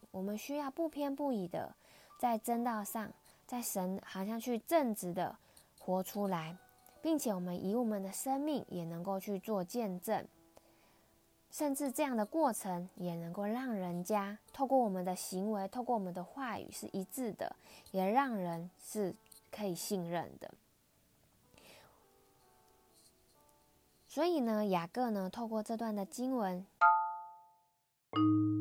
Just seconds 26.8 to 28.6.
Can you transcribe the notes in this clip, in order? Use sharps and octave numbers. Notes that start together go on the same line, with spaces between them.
F5 A5 D#6 F6
A2 D#4